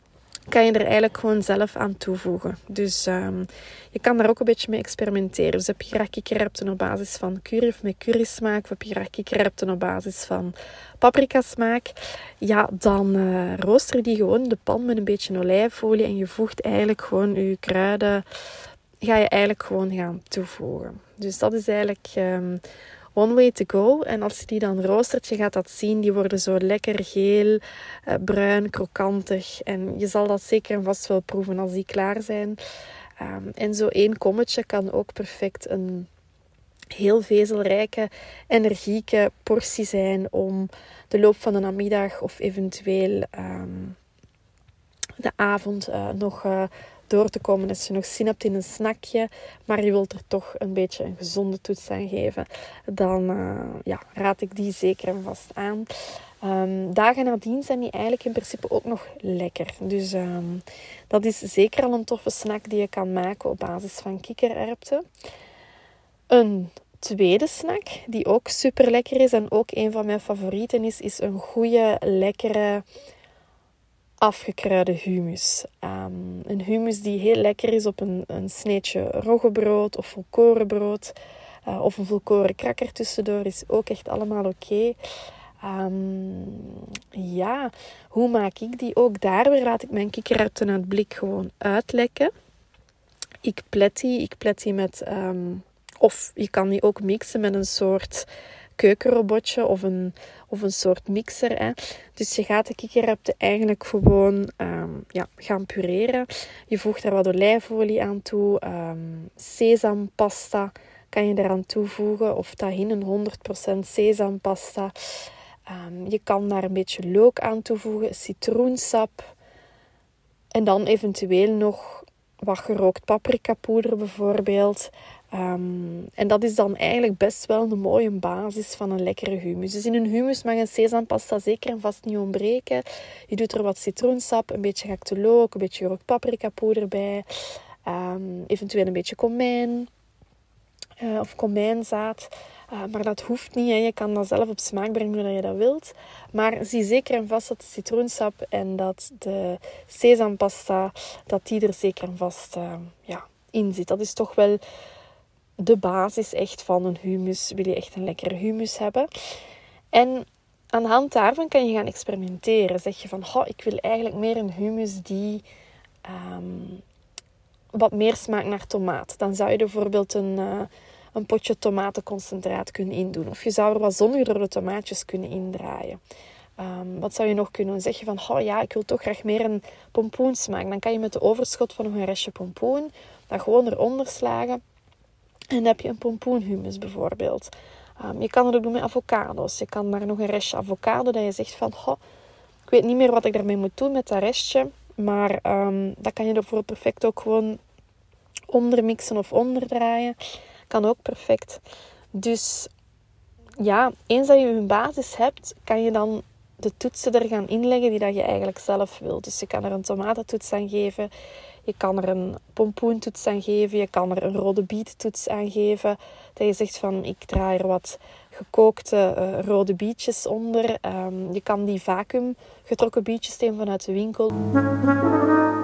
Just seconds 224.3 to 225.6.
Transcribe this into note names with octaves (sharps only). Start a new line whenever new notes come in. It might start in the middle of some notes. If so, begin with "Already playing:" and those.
Already playing: G#2 E3 A3
C#4
C4
C#4
A3 C4 E4 F4 A4 C5
D#4
D4
D#4